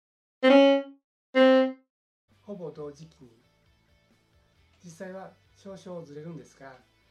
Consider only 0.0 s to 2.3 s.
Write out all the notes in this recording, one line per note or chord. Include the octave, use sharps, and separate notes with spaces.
C4
C#4
C4